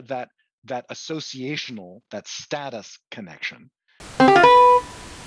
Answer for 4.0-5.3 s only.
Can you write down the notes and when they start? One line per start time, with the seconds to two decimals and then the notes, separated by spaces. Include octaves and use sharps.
4.20 C4
4.28 G4
4.36 F4
4.43 B4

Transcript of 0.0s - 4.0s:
that that associational, that status connection